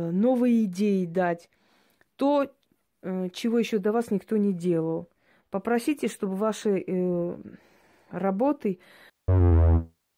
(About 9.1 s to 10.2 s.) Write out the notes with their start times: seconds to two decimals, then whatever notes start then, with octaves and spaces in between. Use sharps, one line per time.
9.28 F#2
9.40 F2
9.51 E2